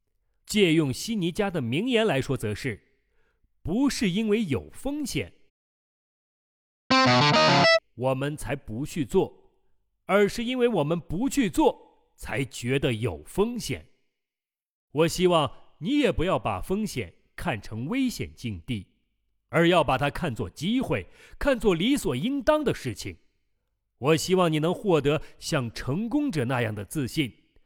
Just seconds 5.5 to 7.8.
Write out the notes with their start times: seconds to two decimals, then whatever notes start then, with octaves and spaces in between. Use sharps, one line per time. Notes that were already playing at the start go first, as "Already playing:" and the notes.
6.91 C4
7.06 B2
7.21 D3
7.34 A#3 D#5
7.48 C#3 F3
7.64 E5